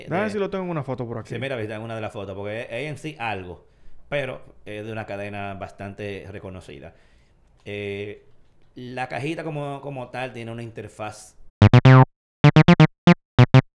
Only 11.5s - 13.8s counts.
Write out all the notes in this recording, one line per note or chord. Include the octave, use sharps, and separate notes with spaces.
G#2
B2
C3
D3
D#3
F3
D#3
F3
B2
C3